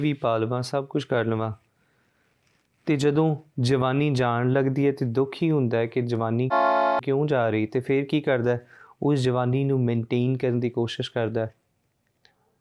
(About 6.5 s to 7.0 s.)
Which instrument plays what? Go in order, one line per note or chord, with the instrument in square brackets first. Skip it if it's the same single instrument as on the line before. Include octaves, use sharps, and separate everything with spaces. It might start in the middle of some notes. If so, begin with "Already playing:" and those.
Already playing: [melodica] A3 C#4 F4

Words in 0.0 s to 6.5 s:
ਵੀ ਪਾ ਲਵਾਂ, ਸਭ ਕੁਝ ਕਰ ਲਵਾਂ। ਤੇ ਜਦੋਂ ਜਵਾਨੀ ਜਾਣ ਲੱਗਦੀ ਹੈ ਤੇ ਦੁੱਖ ਹੀ ਹੁੰਦਾ ਹੈ ਕਿ ਜਵਾਨੀ